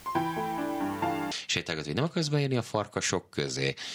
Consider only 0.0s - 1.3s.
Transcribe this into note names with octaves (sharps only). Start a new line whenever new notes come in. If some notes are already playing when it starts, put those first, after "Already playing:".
C6
E3 G5 B5
A3
D4
G2
E3 F5 A5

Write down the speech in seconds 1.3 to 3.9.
sétálgat, hogy nem akarsz bejönni a farkasok közé?